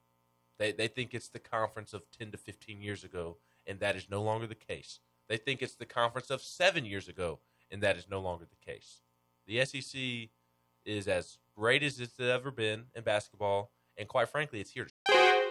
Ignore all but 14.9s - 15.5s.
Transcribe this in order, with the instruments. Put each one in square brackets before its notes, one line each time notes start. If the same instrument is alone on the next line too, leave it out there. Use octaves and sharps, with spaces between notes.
[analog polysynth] G5
G#4
C5
F#4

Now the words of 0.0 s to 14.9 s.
They they think it's the conference of 10 to 15 years ago and that is no longer the case. They think it's the conference of 7 years ago and that is no longer the case. The SEC is as great as it's ever been in basketball, and quite frankly, it's here to